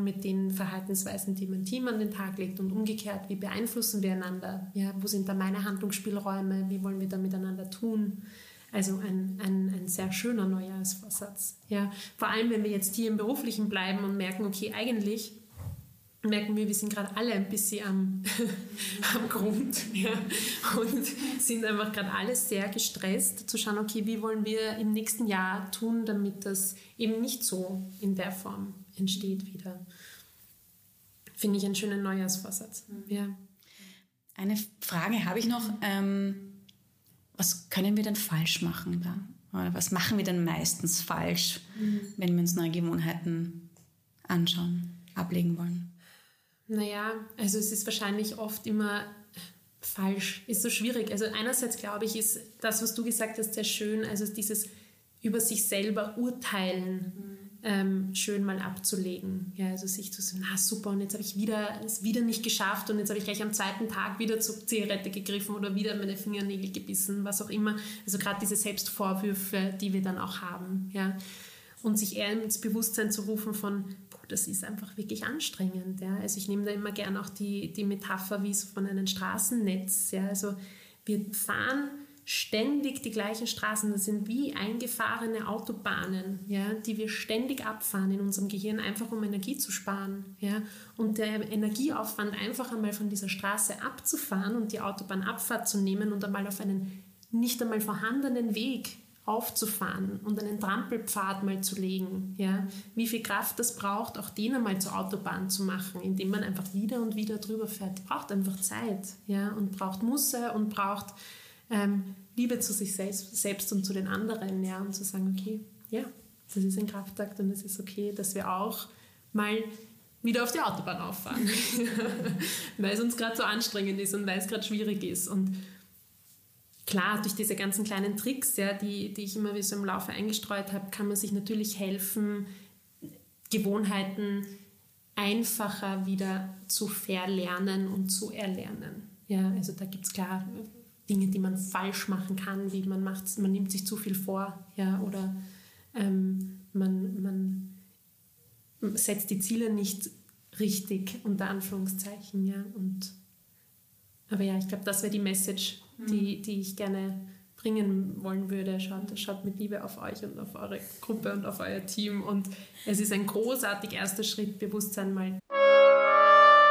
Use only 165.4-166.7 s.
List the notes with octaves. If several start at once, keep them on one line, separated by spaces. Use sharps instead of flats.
G#3 C#4 E4 C#5
D5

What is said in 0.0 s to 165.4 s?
mit den Verhaltensweisen, die mein Team an den Tag legt und umgekehrt, wie beeinflussen wir einander? Ja, wo sind da meine Handlungsspielräume? Wie wollen wir da miteinander tun? Also ein, ein, ein sehr schöner Neujahrsvorsatz. Ja, vor allem, wenn wir jetzt hier im Beruflichen bleiben und merken, okay, eigentlich merken wir, wir sind gerade alle ein bisschen am, am Grund ja, und sind einfach gerade alle sehr gestresst, zu schauen, okay, wie wollen wir im nächsten Jahr tun, damit das eben nicht so in der Form entsteht wieder. Finde ich einen schönen Neujahrsvorsatz. Mhm. Ja. Eine Frage habe ich noch. Ähm, was können wir denn falsch machen da? Oder was machen wir denn meistens falsch, mhm. wenn wir uns neue Gewohnheiten anschauen, ablegen wollen? Naja, also es ist wahrscheinlich oft immer falsch, ist so schwierig. Also einerseits glaube ich, ist das, was du gesagt hast, sehr schön, also dieses über sich selber urteilen mhm. ähm, schön mal abzulegen. Ja, also sich zu sagen, na super, und jetzt habe ich wieder, es wieder nicht geschafft und jetzt habe ich gleich am zweiten Tag wieder zur Zigarette gegriffen oder wieder meine Fingernägel gebissen, was auch immer. Also gerade diese Selbstvorwürfe, die wir dann auch haben. Ja und sich eher ins Bewusstsein zu rufen von, boah, das ist einfach wirklich anstrengend. Ja. Also ich nehme da immer gerne auch die, die Metapher wie so von einem Straßennetz. Ja. Also wir fahren ständig die gleichen Straßen. Das sind wie eingefahrene Autobahnen, ja, die wir ständig abfahren in unserem Gehirn, einfach um Energie zu sparen. Ja. Und der Energieaufwand, einfach einmal von dieser Straße abzufahren und die Autobahnabfahrt zu nehmen und einmal auf einen nicht einmal vorhandenen Weg aufzufahren und einen Trampelpfad mal zu legen. Ja? Wie viel Kraft das braucht, auch den einmal zur Autobahn zu machen, indem man einfach wieder und wieder drüber fährt. Braucht einfach Zeit ja? und braucht Musse und braucht ähm, Liebe zu sich selbst, selbst und zu den anderen. Ja? Und zu sagen, okay, ja, das ist ein Kraftakt und es ist okay, dass wir auch mal wieder auf die Autobahn auffahren, weil es uns gerade so anstrengend ist und weil es gerade schwierig ist. Und klar, durch diese ganzen kleinen Tricks, ja, die, die ich immer wie so im Laufe eingestreut habe, kann man sich natürlich helfen, Gewohnheiten einfacher wieder zu verlernen und zu erlernen. Ja, also da gibt es klar Dinge, die man falsch machen kann, wie man macht, man nimmt sich zu viel vor, ja, oder ähm, man, man setzt die Ziele nicht richtig, unter Anführungszeichen, ja, und aber ja, ich glaube, das wäre die Message, die, mhm. die ich gerne bringen wollen würde. Schaut, schaut mit Liebe auf euch und auf eure Gruppe und auf euer Team. Und es ist ein großartig erster Schritt, Bewusstsein mal